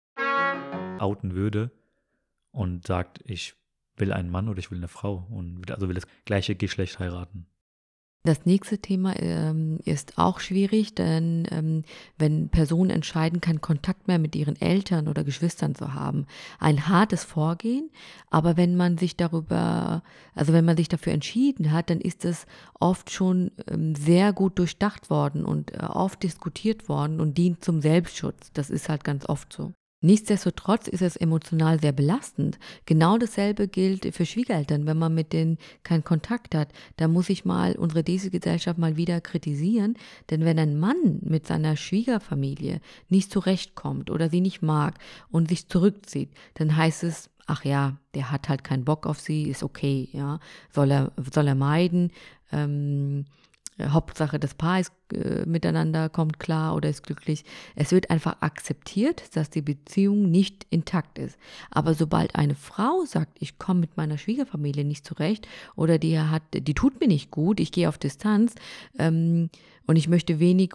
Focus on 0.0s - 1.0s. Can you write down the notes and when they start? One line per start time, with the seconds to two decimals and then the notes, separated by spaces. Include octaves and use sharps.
0.17 A#3 C#4
0.36 F3
0.54 C#3
0.72 F#2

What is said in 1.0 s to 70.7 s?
outen würde und sagt, ich will einen Mann oder ich will eine Frau und also will das gleiche Geschlecht heiraten. Das nächste Thema ähm, ist auch schwierig, denn ähm, wenn Personen entscheiden, keinen Kontakt mehr mit ihren Eltern oder Geschwistern zu haben, ein hartes Vorgehen. Aber wenn man sich darüber, also wenn man sich dafür entschieden hat, dann ist es oft schon ähm, sehr gut durchdacht worden und äh, oft diskutiert worden und dient zum Selbstschutz. Das ist halt ganz oft so. Nichtsdestotrotz ist es emotional sehr belastend. Genau dasselbe gilt für Schwiegereltern, wenn man mit denen keinen Kontakt hat. Da muss ich mal unsere Desi-Gesellschaft mal wieder kritisieren, denn wenn ein Mann mit seiner Schwiegerfamilie nicht zurechtkommt oder sie nicht mag und sich zurückzieht, dann heißt es, ach ja, der hat halt keinen Bock auf sie, ist okay, ja, soll er, soll er meiden. Ähm, äh, Hauptsache, das Paar ist äh, miteinander, kommt klar oder ist glücklich. Es wird einfach akzeptiert, dass die Beziehung nicht intakt ist. Aber sobald eine Frau sagt, ich komme mit meiner Schwiegerfamilie nicht zurecht oder die hat, die tut mir nicht gut, ich gehe auf Distanz ähm, und ich möchte wenig